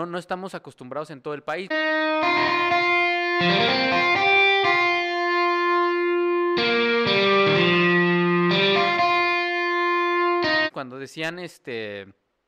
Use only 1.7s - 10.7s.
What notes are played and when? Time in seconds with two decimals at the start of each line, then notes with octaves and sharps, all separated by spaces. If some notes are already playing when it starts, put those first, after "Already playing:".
Already playing: D#4
2.23 F4
2.37 D#4
2.47 F4
2.71 F4
3.41 F3
3.50 G3
3.60 A#3
3.68 C4
3.92 F4
4.16 G4
4.65 F4
6.58 A#3
7.07 G3
7.46 D#3
7.55 F3
8.51 G3
8.76 F4
8.99 F4
10.44 D#4